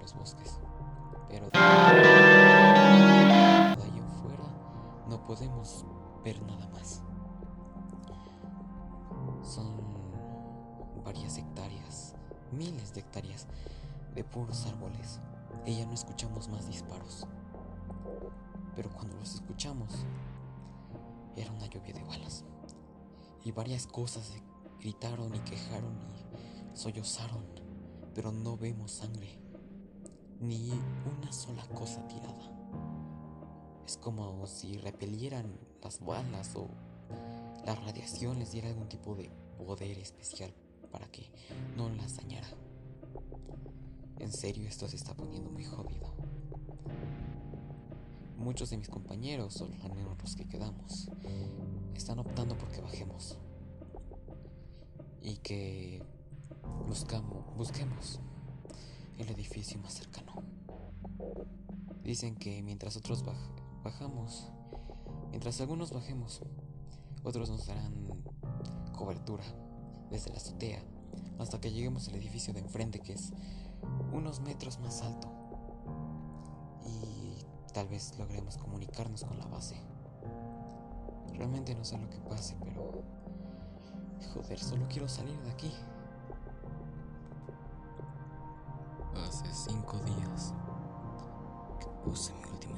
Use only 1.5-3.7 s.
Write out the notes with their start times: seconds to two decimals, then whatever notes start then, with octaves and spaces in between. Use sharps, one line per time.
1.55 C#3 F3 G3 D4 F5
1.85 D#3 E3 F#3 A5
2.04 G3
2.76 G3 C#4
3.30 E4 F5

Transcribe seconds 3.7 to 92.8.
de ahí afuera no podemos ver nada más. Son varias hectáreas, miles de hectáreas de puros árboles. Y ya no escuchamos más disparos. Pero cuando los escuchamos, era una lluvia de balas. Y varias cosas gritaron y quejaron y sollozaron, pero no vemos sangre, ni una sola cosa tirada. Es como si repelieran las balas o la radiación les diera algún tipo de poder especial para que no las dañara. En serio, esto se está poniendo muy jodido. Muchos de mis compañeros, o al los que quedamos, están optando porque bajemos. Y que buscamos, busquemos el edificio más cercano. Dicen que mientras otros bajamos, mientras algunos bajemos, otros nos darán cobertura desde la azotea hasta que lleguemos al edificio de enfrente que es unos metros más alto Tal vez logremos comunicarnos con la base. Realmente no sé lo que pase, pero... Joder, solo quiero salir de aquí. Hace cinco días que puse mi última